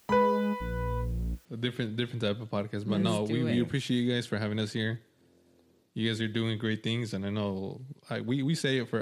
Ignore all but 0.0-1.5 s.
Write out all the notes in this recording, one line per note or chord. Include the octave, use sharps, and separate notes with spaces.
G#3 B4 B5
A#1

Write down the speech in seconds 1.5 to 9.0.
a, a different different type of podcast. But Let's no, we, we appreciate you guys for having us here. You guys are doing great things, and I know I, we we say it for